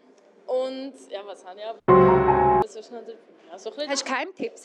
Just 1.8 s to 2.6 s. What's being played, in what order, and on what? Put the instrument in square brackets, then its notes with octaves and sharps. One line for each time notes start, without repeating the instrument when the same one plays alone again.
[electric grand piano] C#2 C3 F#3 C4 F#4 [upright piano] C6
[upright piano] A#5
G#5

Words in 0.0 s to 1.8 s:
Und ja, was habe ich aber?